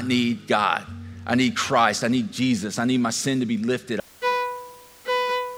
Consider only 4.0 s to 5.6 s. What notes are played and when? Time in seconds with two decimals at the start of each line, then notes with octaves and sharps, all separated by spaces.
4.22 B4
5.07 B4